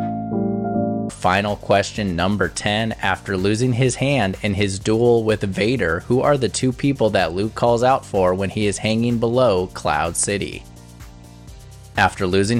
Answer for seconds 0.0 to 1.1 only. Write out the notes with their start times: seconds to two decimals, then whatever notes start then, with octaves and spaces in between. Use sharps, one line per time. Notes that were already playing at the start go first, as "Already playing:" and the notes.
Already playing: A1 F5
0.31 A2 G3
0.64 F5
0.74 A1 D5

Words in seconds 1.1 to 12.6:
final question, number 10. After losing his hand in his duel with Vader, who are the two people that Luke calls out for when he is hanging below Cloud City? After losing